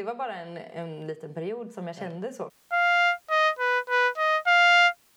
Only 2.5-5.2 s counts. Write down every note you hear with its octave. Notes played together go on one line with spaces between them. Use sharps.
F5
D#5
B4
B4
D#5
F5